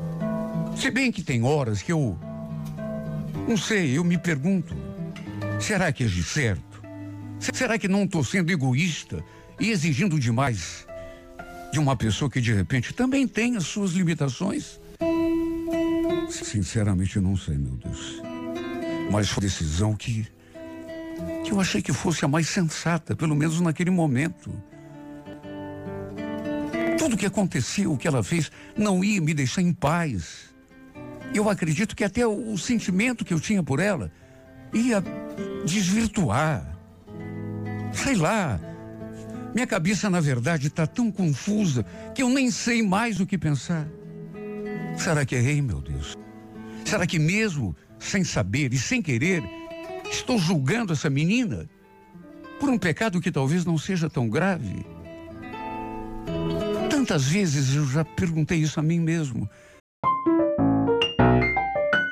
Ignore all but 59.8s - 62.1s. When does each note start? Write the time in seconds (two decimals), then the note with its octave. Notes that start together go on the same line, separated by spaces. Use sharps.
60.04 C6
60.26 E4
60.39 D5
60.58 A1
60.87 A#4
61.02 F7
61.19 B1
61.42 C7
61.57 G5
61.75 D5
61.93 F#6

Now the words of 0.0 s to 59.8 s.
Se bem que tem horas que eu. Não sei, eu me pergunto: será que agi certo? Será que não estou sendo egoísta e exigindo demais de uma pessoa que de repente também tem as suas limitações? Sinceramente, não sei, meu Deus. Mas foi decisão que, que eu achei que fosse a mais sensata, pelo menos naquele momento. Tudo que aconteceu, o que ela fez, não ia me deixar em paz. Eu acredito que até o, sentimento que eu tinha por ela ia desvirtuar. Sei lá. Minha cabeça, na verdade, está tão confusa que eu nem sei mais o que pensar. Será que errei, meu Deus? Será que mesmo sem saber e sem querer, estou julgando essa menina por um pecado que talvez não seja tão grave? Tantas vezes eu já perguntei isso a mim mesmo,